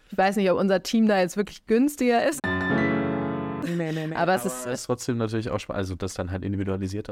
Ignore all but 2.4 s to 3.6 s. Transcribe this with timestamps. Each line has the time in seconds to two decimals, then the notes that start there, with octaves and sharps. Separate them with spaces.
2.44 F#2 A6
2.61 A6
2.69 C#3 E3 A3 C#4
2.78 B6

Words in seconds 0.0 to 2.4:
Ich weiß nicht, ob unser Team da jetzt wirklich günstiger ist.